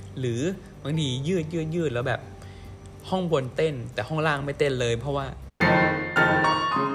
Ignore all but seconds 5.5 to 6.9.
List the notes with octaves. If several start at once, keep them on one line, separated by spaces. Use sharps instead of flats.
F#1 F2 D#3 A6 C7
F#1 F2 D#3 F6 A6
A#5 C#6
C#3 C6 D#6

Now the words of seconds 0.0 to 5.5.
หรือบางทียืดยืดยืดแล้วแบบห้องบนเต้น แต่ห้องล่างไม่เต้นเลย เพราะว่า